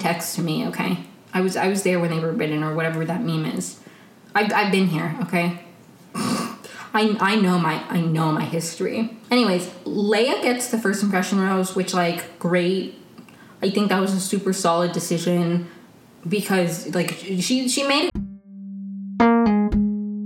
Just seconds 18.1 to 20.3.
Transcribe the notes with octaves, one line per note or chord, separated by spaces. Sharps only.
G3
A#3
G#3
G#3